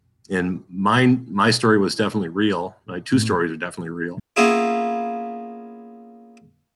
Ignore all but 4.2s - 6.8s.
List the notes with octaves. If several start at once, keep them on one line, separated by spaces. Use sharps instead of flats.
A#3 B3 C#4 E4 F4 G#4